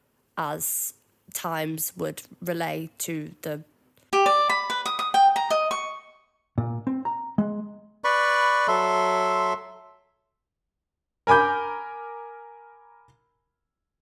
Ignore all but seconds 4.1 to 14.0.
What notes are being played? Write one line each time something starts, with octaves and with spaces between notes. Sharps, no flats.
G4
D5
B5
B4
D#6
D#6
G5
A#5
D#5
C#6
A#2
C4
A#5
G#3
B4 D5 B5 C#6
F#3 A4 E5 C6
A#4 G#5 B5 D6 G6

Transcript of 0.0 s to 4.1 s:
as times would relay to the